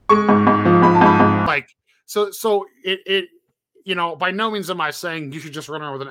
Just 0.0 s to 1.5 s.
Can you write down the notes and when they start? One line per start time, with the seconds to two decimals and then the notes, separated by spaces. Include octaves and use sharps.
0.09 G#3 C#6
0.29 G#2
0.47 G#2
0.65 F3
0.82 G#2 B5
0.95 A5
1.01 G#2 B5
1.20 G#2